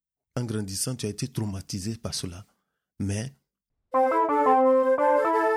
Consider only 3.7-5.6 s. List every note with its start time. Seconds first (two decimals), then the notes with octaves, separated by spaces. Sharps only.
3.93 C4 C5
4.11 E4 A4
4.28 D4 A4
4.46 C4 C6
4.63 C6
4.80 C5
4.98 D4 C5
5.16 A4
5.24 E4
5.32 A4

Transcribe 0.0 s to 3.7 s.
en grandissant, tu as été traumatisé par cela, mais